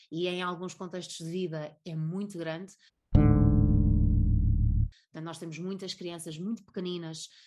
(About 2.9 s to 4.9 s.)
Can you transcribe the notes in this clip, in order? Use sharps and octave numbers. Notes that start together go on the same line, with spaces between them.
D1 A1 G#2 D3